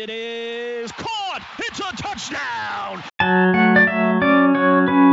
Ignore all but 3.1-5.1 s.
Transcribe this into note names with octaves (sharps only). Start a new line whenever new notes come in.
F#3 A5
A3 F#5
D5
F#3 E5
C#4 D5
F#3 C#5
C#4 B4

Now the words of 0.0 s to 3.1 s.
It is caught. It's a touchdown.